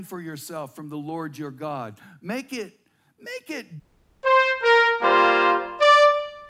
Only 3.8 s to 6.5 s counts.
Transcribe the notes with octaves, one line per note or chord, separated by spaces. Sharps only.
C5
A#4
G3 A#3 F4 C5
D5